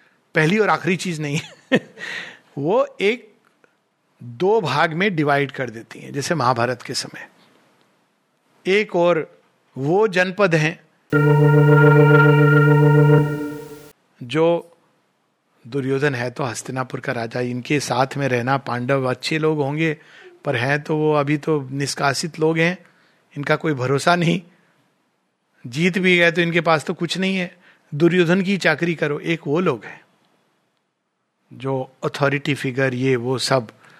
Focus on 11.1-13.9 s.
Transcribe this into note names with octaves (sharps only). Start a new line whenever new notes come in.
D3 A#4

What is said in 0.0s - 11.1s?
पहली और आखिरी चीज़ नहीं है। वो एक दो भाग में डिवाइड कर देती हैं, जैसे महाभारत के समय। एक और वो जनपद हैं